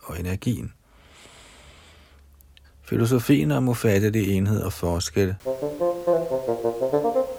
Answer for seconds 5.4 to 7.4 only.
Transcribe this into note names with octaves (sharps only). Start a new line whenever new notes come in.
C3
D3
F3
F3
E3
C3
A#2
A#2
C3
D3
A#3
C4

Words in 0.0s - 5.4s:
og energien. Filosofien om ufattelig enhed og forskel,